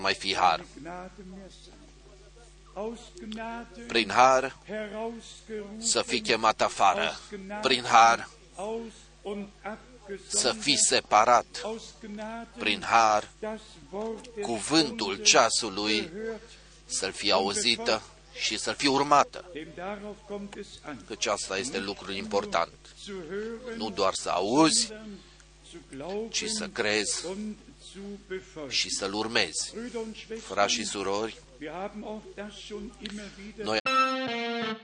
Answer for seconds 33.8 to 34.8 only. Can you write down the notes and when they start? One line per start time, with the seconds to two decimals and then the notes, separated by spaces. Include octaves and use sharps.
33.86 C4 E6
34.28 A#3
34.62 A3